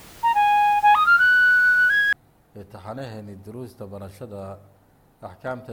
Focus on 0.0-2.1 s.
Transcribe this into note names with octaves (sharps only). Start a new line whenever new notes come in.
A#5
G#5
G#5
D#6
F6
F#6
G#6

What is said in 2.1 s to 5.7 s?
ee taxanaheeni duruusta barashada axkaamta